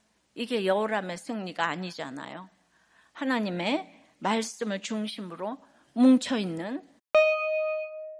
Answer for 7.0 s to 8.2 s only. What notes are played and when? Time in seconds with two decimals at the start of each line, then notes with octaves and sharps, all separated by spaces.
7.15 D#5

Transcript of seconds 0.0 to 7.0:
이게 여우람의 승리가 아니잖아요. 하나님의 말씀을 중심으로 뭉쳐있는